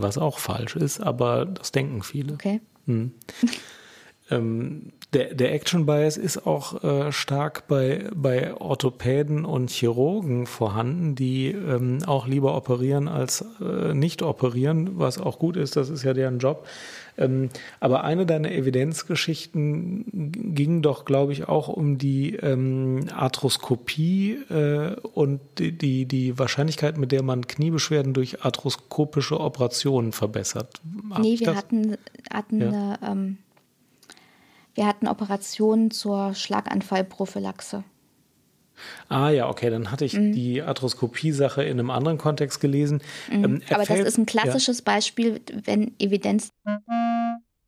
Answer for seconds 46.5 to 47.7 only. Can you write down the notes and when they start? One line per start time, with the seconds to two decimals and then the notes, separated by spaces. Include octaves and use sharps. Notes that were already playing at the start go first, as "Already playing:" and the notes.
46.67 G#3
46.90 A#3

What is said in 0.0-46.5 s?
was auch falsch ist, aber das denken viele. Okay. Hm. ähm, der, der Action Bias ist auch äh, stark bei, bei Orthopäden und Chirurgen vorhanden, die ähm, auch lieber operieren als äh, nicht operieren, was auch gut ist, das ist ja deren Job. Ähm, aber eine deiner Evidenzgeschichten ging doch, glaube ich, auch um die ähm, Arthroskopie äh, und die, die, die Wahrscheinlichkeit, mit der man Kniebeschwerden durch arthroskopische Operationen verbessert. Hab nee, wir das? hatten, hatten ja. eine, ähm, wir hatten Operationen zur Schlaganfallprophylaxe. Ah ja, okay, dann hatte ich mhm. die Arthroskopie-Sache in einem anderen Kontext gelesen. Mhm. Ähm, Aber das ist ein klassisches ja. Beispiel, wenn Evidenz